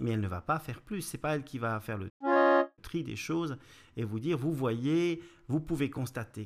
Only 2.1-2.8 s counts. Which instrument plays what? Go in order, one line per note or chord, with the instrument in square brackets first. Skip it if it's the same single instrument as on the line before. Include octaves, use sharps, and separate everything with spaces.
[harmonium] C#4
F4
C#5
D#5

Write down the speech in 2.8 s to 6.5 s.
tri des choses et vous dire, vous voyez, vous pouvez constater